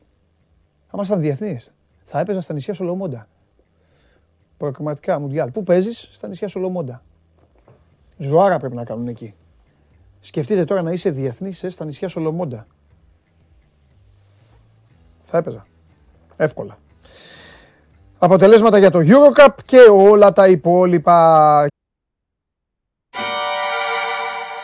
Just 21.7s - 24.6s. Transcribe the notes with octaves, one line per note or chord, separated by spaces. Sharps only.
A#4 D5 F#5 G5 B5